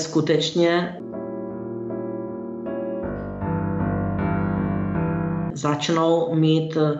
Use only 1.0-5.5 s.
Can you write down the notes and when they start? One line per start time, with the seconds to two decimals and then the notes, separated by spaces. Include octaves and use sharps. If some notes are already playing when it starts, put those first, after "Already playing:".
Already playing: A#2 G3 C#4 E4
1.13 G3 C#4 E4
1.50 A#2
1.88 G3 C#4 E4
2.27 A#2
2.66 G3 C#4 E4
3.03 G1
3.41 G2 E3
3.80 G1
4.18 G2 E3
4.57 G1
4.95 G2 E3